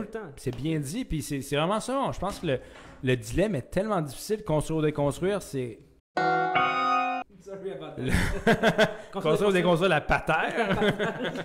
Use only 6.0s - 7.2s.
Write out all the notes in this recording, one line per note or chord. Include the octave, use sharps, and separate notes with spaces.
E3 F#4 F5
C4 F5 F#5 C#6 D#6